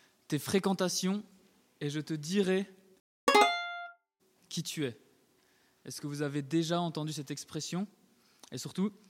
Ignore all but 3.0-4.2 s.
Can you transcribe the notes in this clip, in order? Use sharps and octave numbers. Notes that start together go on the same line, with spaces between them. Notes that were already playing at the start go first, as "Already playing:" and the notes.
C#5
G#4
F5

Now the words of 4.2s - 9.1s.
qui tu es. Est-ce que vous avez déjà entendu cette expression? Et surtout,